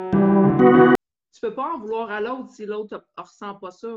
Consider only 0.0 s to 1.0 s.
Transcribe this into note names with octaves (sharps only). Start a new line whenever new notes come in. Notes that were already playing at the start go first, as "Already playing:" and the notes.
Already playing: F#3
E3 G3
D3
B3 F#4
E3